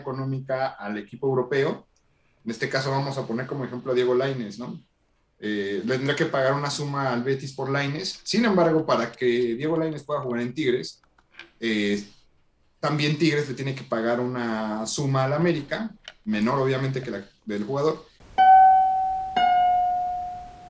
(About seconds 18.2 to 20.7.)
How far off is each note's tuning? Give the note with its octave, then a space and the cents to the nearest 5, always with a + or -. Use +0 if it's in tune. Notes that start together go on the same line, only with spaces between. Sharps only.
F#5 +45
F#5 -45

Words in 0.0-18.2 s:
económica al equipo europeo. En este caso vamos a poner como ejemplo a Diego Lainez, ¿no? le tendrá que pagar una suma al Betis por Laines. Sin embargo, para que Diego Laines pueda jugar en Tigres, también Tigres le tiene que pagar una suma al América, menor obviamente que la del jugador,